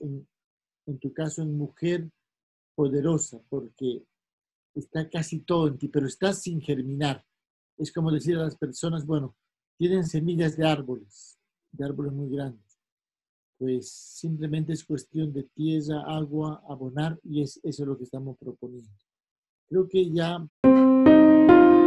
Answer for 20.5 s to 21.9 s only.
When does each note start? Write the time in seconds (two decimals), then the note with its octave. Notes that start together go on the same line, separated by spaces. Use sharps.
20.64 C4
21.06 D#4
21.49 F4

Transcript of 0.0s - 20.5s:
en, en tu caso en mujer poderosa, porque está casi todo en ti, pero está sin germinar. Es como decir a las personas, bueno, tienen semillas de árboles, de árboles muy grandes. Pues simplemente es cuestión de tierra, agua, abonar y es eso lo que estamos proponiendo. Creo que ya